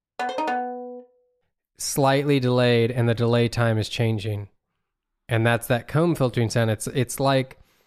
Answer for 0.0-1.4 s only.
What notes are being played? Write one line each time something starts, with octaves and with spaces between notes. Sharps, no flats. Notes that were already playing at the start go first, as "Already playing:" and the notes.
B3
C5
D#4
B3